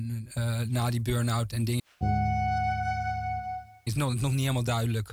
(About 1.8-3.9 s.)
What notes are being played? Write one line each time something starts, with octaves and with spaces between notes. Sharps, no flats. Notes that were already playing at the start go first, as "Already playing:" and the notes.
D2 G#2 F#5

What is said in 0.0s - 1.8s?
eh, na die burn-out en dingen.